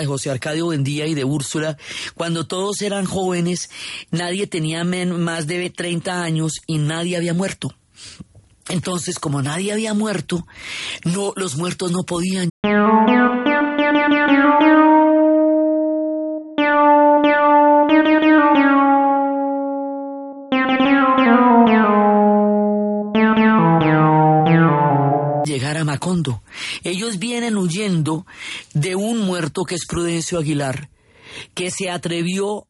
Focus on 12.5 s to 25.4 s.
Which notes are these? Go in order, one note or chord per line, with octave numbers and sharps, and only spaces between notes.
G#3
A3
B3
D4
D4
D4
D4
C#4
D4
D#4
D4
D4
D#4
D#4
D#4
D4
C#4
C4
C4
C4
C#4
C4
C4
A#3
B3
A#3
A3
G#3
A3
A3
E3
D#3
E3
D3
C#3
D3